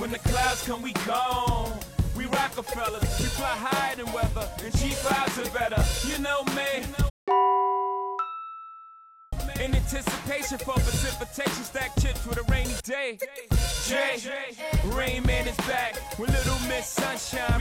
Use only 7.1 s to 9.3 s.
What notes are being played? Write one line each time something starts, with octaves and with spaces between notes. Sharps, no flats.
G4 F#5 B5
E6